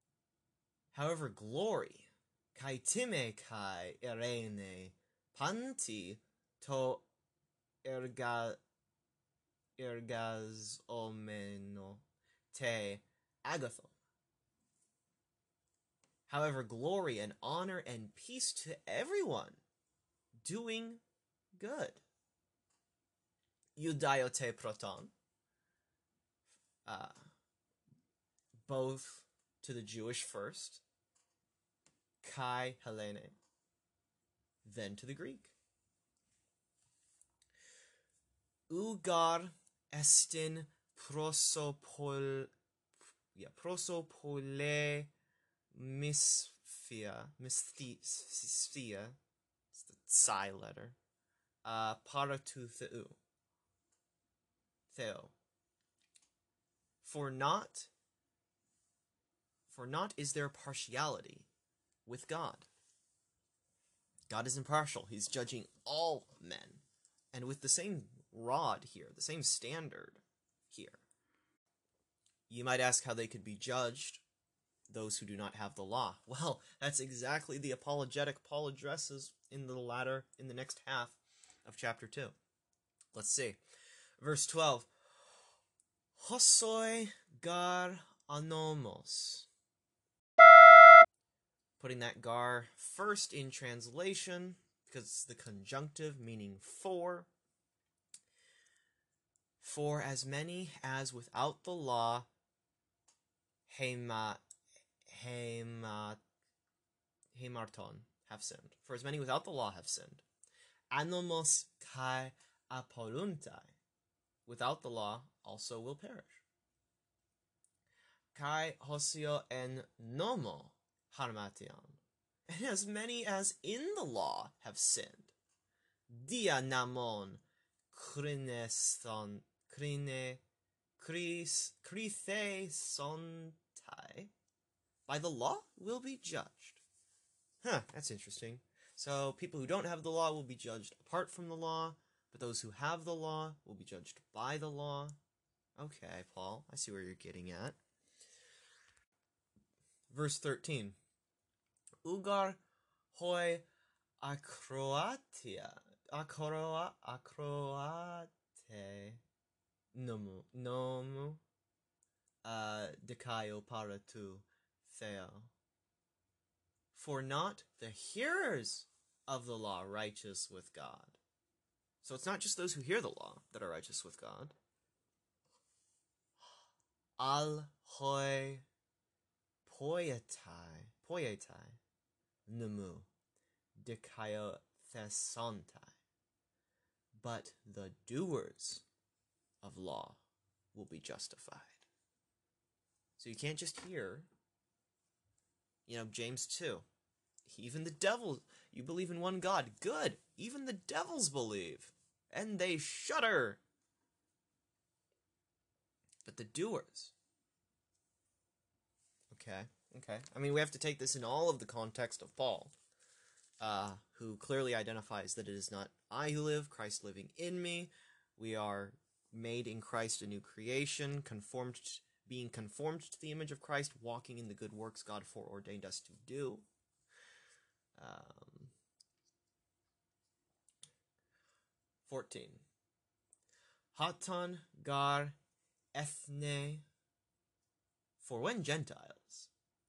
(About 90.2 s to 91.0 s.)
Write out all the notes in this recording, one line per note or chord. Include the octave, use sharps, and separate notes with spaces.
E5 F5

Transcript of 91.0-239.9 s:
Putting that gar first in translation, because it's the conjunctive, meaning for. For as many as without the law, hema Hemat, Hemarton have sinned. For as many without the law have sinned. Anomos kai apoluntai. Without the law also will perish. Kai hosio en nomo harmation. And as many as in the law have sinned. Dia namon krineson krine kris sontai by the law will be judged. Huh, that's interesting. So people who don't have the law will be judged apart from the law, but those who have the law will be judged by the law. Okay, Paul, I see where you're getting at. Verse 13. Ugar hoi acroatia acroa acroate nomu nomu uh decaio para tu Theo. For not the hearers of the law righteous with God. So it's not just those who hear the law that are righteous with God. Al hoi poietai, poietai, nemu, dikaio thesontai. But the doers of law will be justified. So you can't just hear you know, James 2. Even the devils, you believe in one God. Good. Even the devils believe. And they shudder. But the doers. Okay, okay. I mean, we have to take this in all of the context of Paul, uh, who clearly identifies that it is not I who live, Christ living in me. We are made in Christ a new creation, conformed being conformed to the image of Christ, walking in the good works God foreordained us to do. Um, 14. Hatan gar ethne. For when Gentiles.